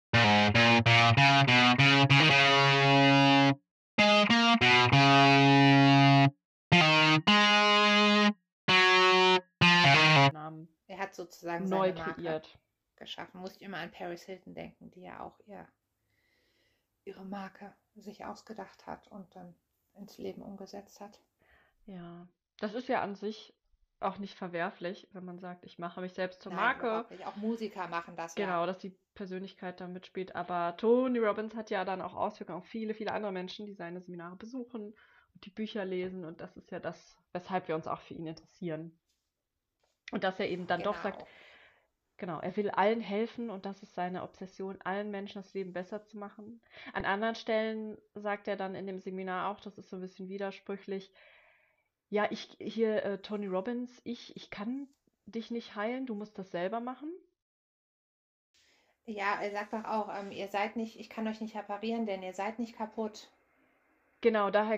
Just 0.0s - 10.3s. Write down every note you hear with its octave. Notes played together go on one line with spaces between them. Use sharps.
A#2
G#2
A#2
A#2
C#3
B2
C#3
C#3
D#3
C#3
G#3
A#3
B2
C#3
F3
D#3
G#3
F#3
F3
C#3
D#3
C#3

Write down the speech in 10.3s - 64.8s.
Namen Er hat sozusagen neu kreiert. geschaffen. Muss ich immer an Paris Hilton denken, die ja auch ihr, ihre Marke sich ausgedacht hat und dann ins Leben umgesetzt hat. Ja, das ist ja an sich auch nicht verwerflich, wenn man sagt, ich mache mich selbst zur Nein, Marke. Auch Musiker machen das ja. Genau, dass die Persönlichkeit da mitspielt. Aber Tony Robbins hat ja dann auch Auswirkungen auf viele, viele andere Menschen, die seine Seminare besuchen und die Bücher lesen. Und das ist ja das, weshalb wir uns auch für ihn interessieren. Und dass er eben dann doch sagt, Genau. genau, er will allen helfen und das ist seine Obsession, allen Menschen das Leben besser zu machen. An anderen Stellen sagt er dann in dem Seminar auch, das ist so ein bisschen widersprüchlich, ja, ich hier, äh, Tony Robbins, ich, ich kann dich nicht heilen, du musst das selber machen. Ja, er sagt doch auch, ähm, ihr seid nicht, ich kann euch nicht reparieren, denn ihr seid nicht kaputt. Genau, daher